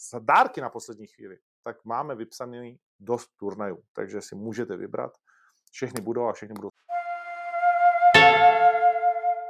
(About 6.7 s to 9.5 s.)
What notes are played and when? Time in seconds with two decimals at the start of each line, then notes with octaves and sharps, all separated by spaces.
6.90 F5
8.14 A4 C#5